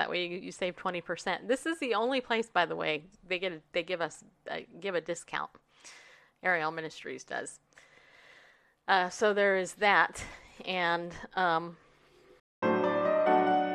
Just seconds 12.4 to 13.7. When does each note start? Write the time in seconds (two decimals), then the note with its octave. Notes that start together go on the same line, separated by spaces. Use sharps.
12.62 A2 F#3 A3 D4 C5
12.84 D5
13.05 D#5
13.26 F#3 A3 D4 F#5
13.47 F#5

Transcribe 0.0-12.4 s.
That way you, you save twenty percent. This is the only place, by the way, they get a, they give us uh, give a discount. Ariel Ministries does. Uh, so there is that, and um,